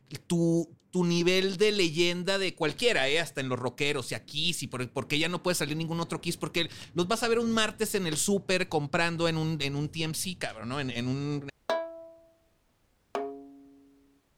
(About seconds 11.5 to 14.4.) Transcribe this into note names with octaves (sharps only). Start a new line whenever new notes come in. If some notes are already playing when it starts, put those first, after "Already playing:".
E4
C#3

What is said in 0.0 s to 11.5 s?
tu, tu nivel de leyenda de cualquiera, ¿eh? hasta en los rockeros y aquí, sí, por- porque ya no puede salir ningún otro Kiss, porque los vas a ver un martes en el súper comprando en un, en un TMC, cabrón, ¿no? En, en un.